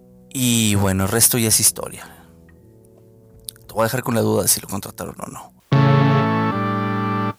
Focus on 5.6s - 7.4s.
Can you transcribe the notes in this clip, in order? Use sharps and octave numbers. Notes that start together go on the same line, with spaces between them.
A2 C#3 E3 A3 C#4
A2 G3 D4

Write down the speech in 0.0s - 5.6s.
y bueno, el resto ya es historia. Te voy a dejar con la duda de si lo contrataron o no.